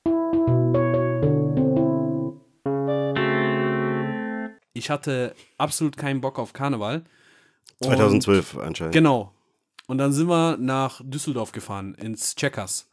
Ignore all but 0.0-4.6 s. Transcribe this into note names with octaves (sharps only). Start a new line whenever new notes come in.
E4
E4
B2
C#5
C#5
D3
C4
E4
C#3
D5
A3 C4 F#4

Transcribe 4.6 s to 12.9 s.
Ich hatte absolut keinen Bock auf Karneval. Und- 2012 anscheinend. Genau. Und dann sind wir nach Düsseldorf gefahren, ins Checkers.